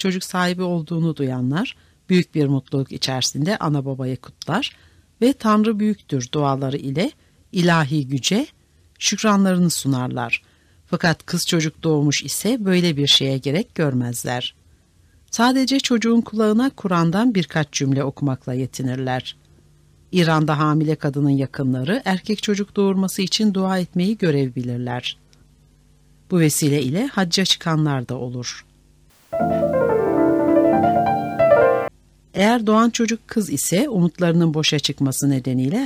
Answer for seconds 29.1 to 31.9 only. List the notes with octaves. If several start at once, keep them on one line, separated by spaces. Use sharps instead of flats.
E5
F2 E3 A3 F5
E5
D5
C5
A#4
A4
G4
E4
D4
E4
D4
D4
E4
D5
E5
G2 E3 A3 G5
F5
F5
G5
E5
D5
A#4
C5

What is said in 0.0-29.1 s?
çocuk sahibi olduğunu duyanlar büyük bir mutluluk içerisinde ana babayı kutlar ve Tanrı büyüktür duaları ile ilahi güce şükranlarını sunarlar. Fakat kız çocuk doğmuş ise böyle bir şeye gerek görmezler. Sadece çocuğun kulağına Kur'an'dan birkaç cümle okumakla yetinirler. İran'da hamile kadının yakınları erkek çocuk doğurması için dua etmeyi görev bilirler. Bu vesile ile hacca çıkanlar da olur.